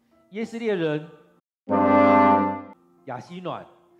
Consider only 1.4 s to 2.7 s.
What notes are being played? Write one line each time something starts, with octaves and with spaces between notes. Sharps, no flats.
G2 G#3 C4 D4